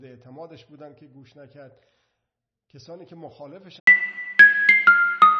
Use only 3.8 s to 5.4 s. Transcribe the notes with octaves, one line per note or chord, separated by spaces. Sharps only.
B6
G#6
C7
F6
D#6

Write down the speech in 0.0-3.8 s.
اعتمادش بودن که گوش نکرد کسانی که مخالفش